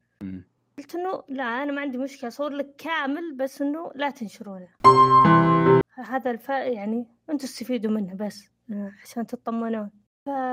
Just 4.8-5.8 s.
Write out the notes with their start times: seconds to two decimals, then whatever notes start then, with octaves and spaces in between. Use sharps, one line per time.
4.84 C3 C6
5.25 E3
5.66 C3